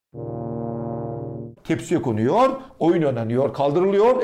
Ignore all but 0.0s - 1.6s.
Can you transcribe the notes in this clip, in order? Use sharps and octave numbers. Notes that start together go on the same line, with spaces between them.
D#2 A#2 C#3